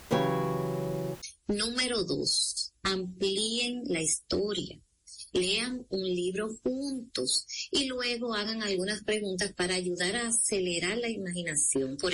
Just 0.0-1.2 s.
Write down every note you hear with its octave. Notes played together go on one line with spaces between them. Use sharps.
C#3 E3 F#3 G4 C#5